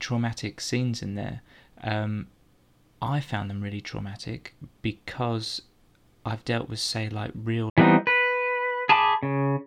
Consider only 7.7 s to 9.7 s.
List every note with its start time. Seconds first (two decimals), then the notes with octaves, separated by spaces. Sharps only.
7.78 E3 G3 B3 C4 D#4
8.07 B4
8.89 G#4 A5 B5 D6
9.23 C#3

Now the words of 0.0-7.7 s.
traumatic scenes in there. Um, I found them really traumatic because I've dealt with, say, like real